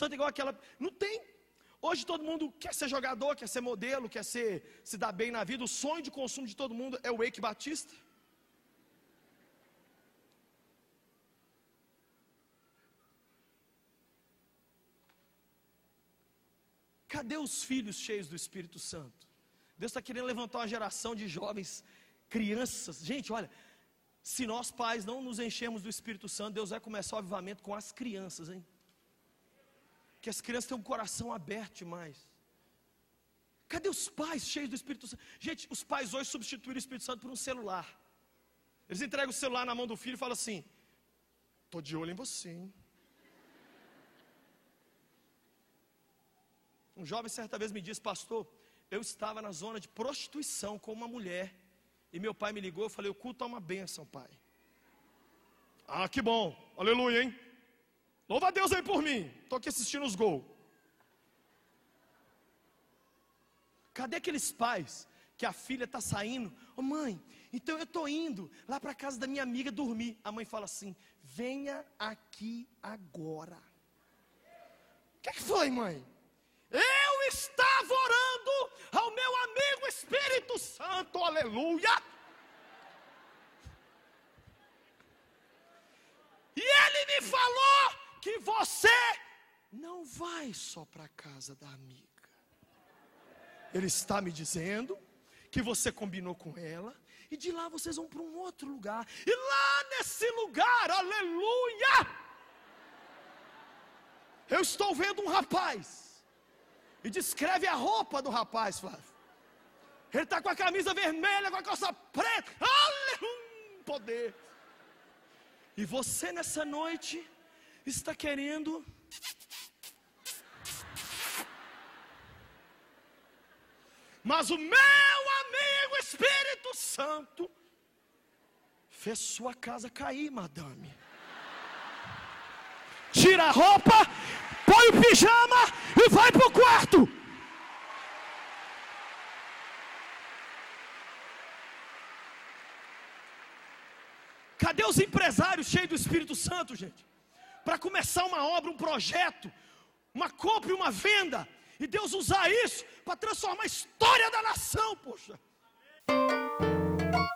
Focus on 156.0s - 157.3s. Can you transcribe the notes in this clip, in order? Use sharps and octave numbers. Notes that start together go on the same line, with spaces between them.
C4 C5 D5 D6
D4 A#4
F2 D#3 A4
E4
F5 B5 C#6